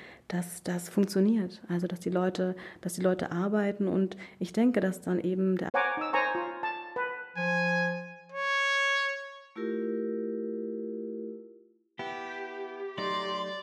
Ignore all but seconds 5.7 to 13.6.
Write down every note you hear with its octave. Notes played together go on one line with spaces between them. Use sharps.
C5 C#5 F#5 G#5 A#5 D6
D#4 E6
C5 C#5 G#5 A#5 C#6
F4
A5
B4
F3 G#5
C#5
A3 E4 F4 G4 A#4
B3 E4 G4
F#3 A3 D#4 D5 C6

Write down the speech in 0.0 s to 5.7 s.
dass das funktioniert. Also dass die Leute, dass die Leute arbeiten und ich denke, dass dann eben der